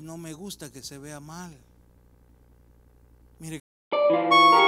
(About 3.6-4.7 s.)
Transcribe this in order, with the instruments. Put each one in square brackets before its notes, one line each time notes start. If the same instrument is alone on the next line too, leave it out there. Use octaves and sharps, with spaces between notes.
[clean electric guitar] D5
E3 F4
[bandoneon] C#6
[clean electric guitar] G4 G#4 A#4